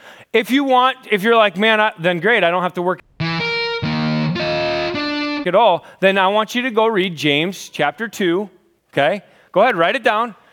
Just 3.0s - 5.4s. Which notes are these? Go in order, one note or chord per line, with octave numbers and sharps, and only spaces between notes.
E3
A#4
D#3 A#3
F4 D#5
D4